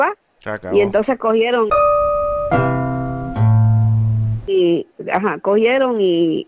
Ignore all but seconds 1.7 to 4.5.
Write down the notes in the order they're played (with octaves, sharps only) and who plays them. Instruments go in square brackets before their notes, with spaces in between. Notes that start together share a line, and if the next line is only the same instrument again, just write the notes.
[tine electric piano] D5 D#6
[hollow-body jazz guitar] C3 E3 [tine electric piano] F5
[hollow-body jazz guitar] A2